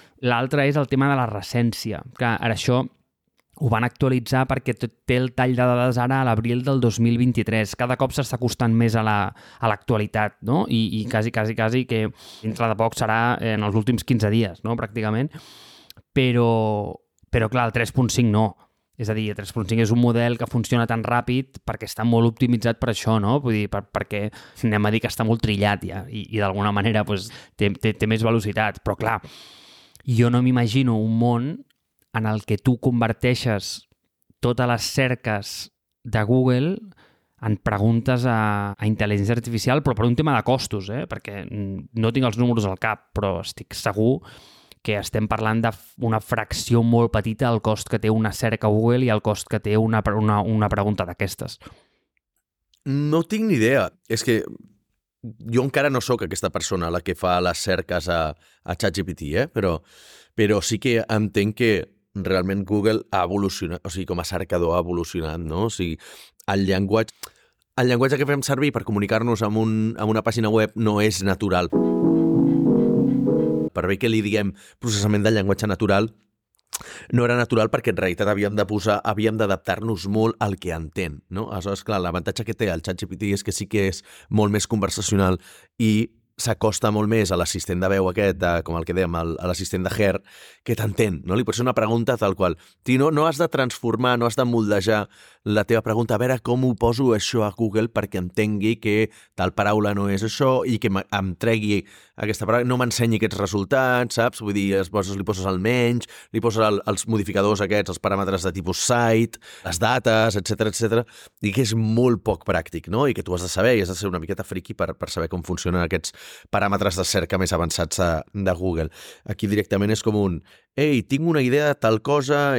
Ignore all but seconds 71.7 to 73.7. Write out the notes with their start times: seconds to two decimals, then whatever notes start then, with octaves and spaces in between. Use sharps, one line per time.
71.72 F#3 B3 E4 G#4
72.02 E3 A#3 C#4 E4
72.33 C#3 E3 B3
72.65 D#3 G#3 B3 F#4 A#4
72.95 C#3 F#3 B3
73.26 D#3 A#3 D#4 G#4 B4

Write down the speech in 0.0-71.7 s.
L'altre és el tema de la recència. Clar, ara això ho van actualitzar perquè té el tall de dades ara a l'abril del 2023. Cada cop s'està acostant més a l'actualitat, la, no? I, I quasi, quasi, quasi que dintre de poc serà en els últims 15 dies, no? Pràcticament. Però, però clar, el 3.5 no. És a dir, el 3.5 és un model que funciona tan ràpid perquè està molt optimitzat per això, no? Vull dir, per, perquè anem a dir que està molt trillat ja i, i d'alguna manera pues, té, té, té més velocitat. Però clar, jo no m'imagino un món en el que tu converteixes totes les cerques de Google en preguntes a, a intel·ligència artificial, però per un tema de costos, eh? perquè no tinc els números al cap, però estic segur que estem parlant d'una fracció molt petita del cost que té una cerca Google i el cost que té una, una, una pregunta d'aquestes. No tinc ni idea. És que jo encara no sóc aquesta persona la que fa les cerques a, a ChatGPT, eh? però, però sí que entenc que realment Google ha evolucionat, o sigui, com a cercador ha evolucionat, no? O sigui, el llenguatge el llenguatge que fem servir per comunicar-nos amb, un, amb una pàgina web no és natural.